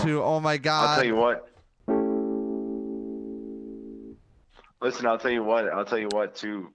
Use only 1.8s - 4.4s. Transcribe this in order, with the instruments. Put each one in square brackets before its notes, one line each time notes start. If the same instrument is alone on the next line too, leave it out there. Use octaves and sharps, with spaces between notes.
[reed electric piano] A3 C#4 E4 G4 A4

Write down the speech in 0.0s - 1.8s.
to oh my god I'll tell you what.